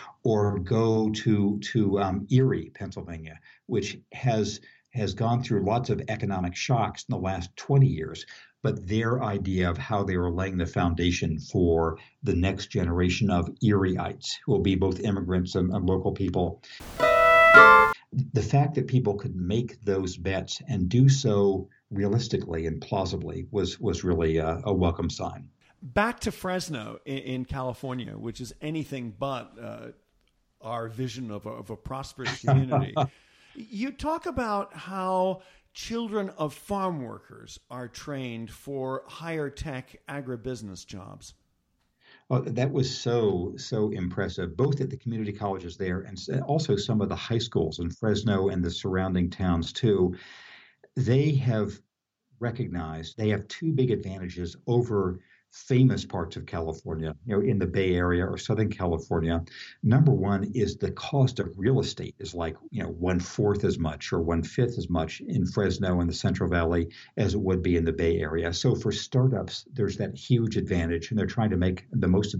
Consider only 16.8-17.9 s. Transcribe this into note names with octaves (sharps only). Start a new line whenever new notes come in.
B4 D#5 E5
G#3 A4 C5 D6 F6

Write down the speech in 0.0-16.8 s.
or go to to um, Erie, Pennsylvania, which has has gone through lots of economic shocks in the last 20 years, but their idea of how they were laying the foundation for the next generation of Erieites, who will be both immigrants and, and local people.